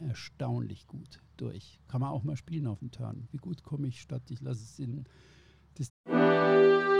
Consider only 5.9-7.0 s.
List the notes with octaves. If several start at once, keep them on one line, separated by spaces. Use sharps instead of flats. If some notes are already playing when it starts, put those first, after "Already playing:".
E3 B3 D4 G4